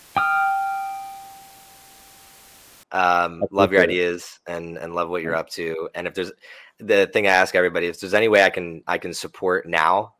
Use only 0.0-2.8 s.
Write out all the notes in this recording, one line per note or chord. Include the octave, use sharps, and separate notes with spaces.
G5 D#6 F6